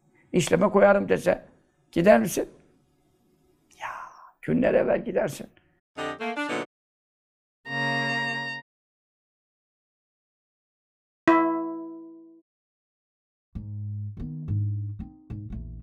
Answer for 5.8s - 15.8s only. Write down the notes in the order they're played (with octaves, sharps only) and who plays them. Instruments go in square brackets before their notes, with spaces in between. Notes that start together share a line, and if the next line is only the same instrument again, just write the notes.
[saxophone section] F2 D3 G4 D#5
A3 A#3
D4
A#2 D3 E3 F#3 B3 D#4
[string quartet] C#3 A#3 [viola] A#5
[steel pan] E4
[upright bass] G#2
D#3 B3
G#2 D4
C4 D#4
G#2
A#1 E2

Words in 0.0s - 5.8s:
işleme koyarım dese gider misin? Ya günler evvel gidersin.